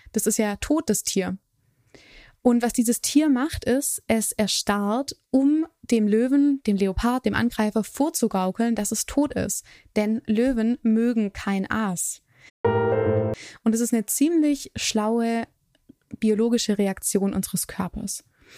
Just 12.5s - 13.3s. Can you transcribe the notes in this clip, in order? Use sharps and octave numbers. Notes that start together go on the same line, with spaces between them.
A2 G4 A#4
A4 C5
A2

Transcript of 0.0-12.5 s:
Das ist ja tot, das Tier. Und was dieses Tier macht, ist, es erstarrt, um dem Löwen, dem Leopard, dem Angreifer vorzugaukeln, dass es tot ist. Denn Löwen mögen kein Aas.